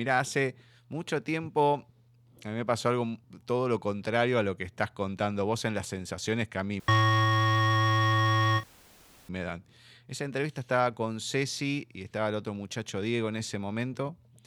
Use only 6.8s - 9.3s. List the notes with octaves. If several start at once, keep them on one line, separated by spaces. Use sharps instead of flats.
A2 C#6 A#6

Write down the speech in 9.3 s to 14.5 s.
me dan. Esa entrevista estaba con Ceci y estaba el otro muchacho Diego en ese momento,